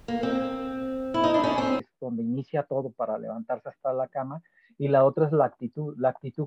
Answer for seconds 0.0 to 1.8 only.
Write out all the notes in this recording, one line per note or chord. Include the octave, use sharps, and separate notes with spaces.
A#3
C4
E4
D#4
D4
C#4
C4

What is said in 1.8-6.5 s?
es donde inicia todo para levantarse hasta la cama, y la otra es la actitud, la actitud